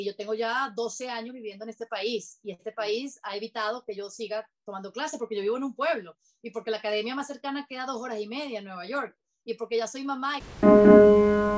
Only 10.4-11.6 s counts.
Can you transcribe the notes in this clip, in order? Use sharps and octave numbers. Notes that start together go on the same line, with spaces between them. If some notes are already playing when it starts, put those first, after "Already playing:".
G#3
G#3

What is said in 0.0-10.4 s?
Y yo tengo ya 12 años viviendo en este país y este país ha evitado que yo siga tomando clases porque yo vivo en un pueblo y porque la academia más cercana queda dos horas y media en Nueva York y porque ya soy mamá